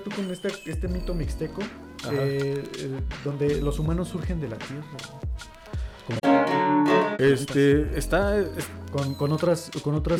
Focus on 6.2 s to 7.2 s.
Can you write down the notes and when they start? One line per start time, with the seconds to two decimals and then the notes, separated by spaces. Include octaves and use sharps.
6.23 C3 G#3 A#3 C#4
6.47 D3 F#3
6.86 F3 F#3 A3
7.01 G#3